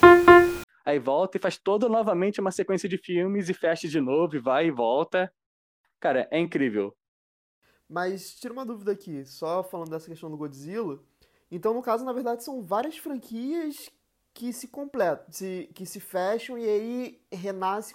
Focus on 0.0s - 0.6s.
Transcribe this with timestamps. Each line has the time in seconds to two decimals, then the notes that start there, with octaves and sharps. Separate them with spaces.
0.03 F4
0.28 F4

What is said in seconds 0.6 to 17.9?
aí volta e faz toda novamente uma sequência de filmes e fecha de novo e vai e volta. Cara, é incrível. Mas tira uma dúvida aqui, só falando dessa questão do Godzilla. Então, no caso, na verdade, são várias franquias que se completam, se, que se fecham e aí renasce